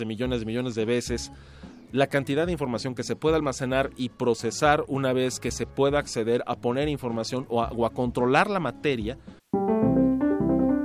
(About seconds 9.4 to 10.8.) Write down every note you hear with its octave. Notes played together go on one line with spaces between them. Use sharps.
G3
A3
C2 C3 E3 C4
C4
D4
G4
C2 C3 E3 E4
C4
C4
D4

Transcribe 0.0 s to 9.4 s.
de millones de millones de veces la cantidad de información que se puede almacenar y procesar una vez que se pueda acceder a poner información o a, o a controlar la materia